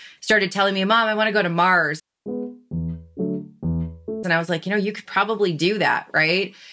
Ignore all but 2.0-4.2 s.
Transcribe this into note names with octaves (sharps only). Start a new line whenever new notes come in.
G#3 B3
E2
D3 F#3 A3
E2
A3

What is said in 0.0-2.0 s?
started telling me, mom, I want to go to Mars.